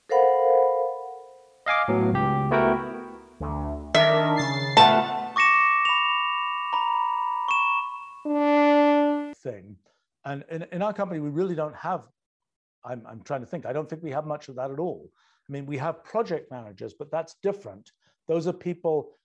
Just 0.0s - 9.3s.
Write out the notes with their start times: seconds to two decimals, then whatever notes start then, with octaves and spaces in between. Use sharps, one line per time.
0.09 A4 A#4 C5 F5 F#5 B5
1.66 D#5 F5 G#5 D6
1.88 A2 F#3 B3
2.13 C#2 G4
2.51 A3 B3 E4 F#4 A#4 G5
3.40 D2
3.95 D#3 D4 A#4 E5
4.36 C#3 A6 C7
4.77 A3 B3 F4 B4 A5
5.36 C#6 D6 A#6 C#7 E7
5.85 B5 F7
6.73 A#5 B5
7.48 C#6 E7
8.27 D4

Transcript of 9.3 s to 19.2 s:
thing. And in, in our company we really don't have I'm, I'm trying to think. I don't think we have much of that at all. I mean, we have project managers, but that's different. Those are people